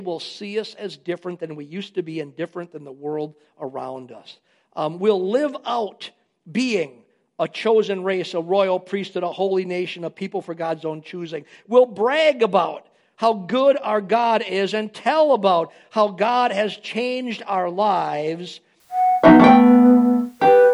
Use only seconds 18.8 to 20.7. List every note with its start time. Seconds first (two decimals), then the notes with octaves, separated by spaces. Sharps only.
18.91 F#5
19.23 F#3 B3 D#4 E5
19.40 A3 G5
20.41 G4 B4